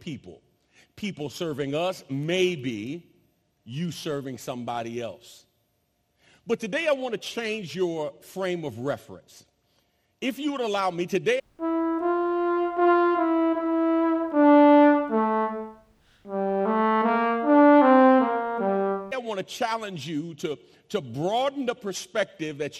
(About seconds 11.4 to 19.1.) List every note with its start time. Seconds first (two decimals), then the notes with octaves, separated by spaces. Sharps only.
11.61 E4
12.01 F4
12.78 F4
13.17 E4
13.55 E4
14.33 D4
15.11 A3
16.28 G3
16.66 A3
17.04 A#3
17.44 D4
17.82 C4
18.21 A#3
18.60 G3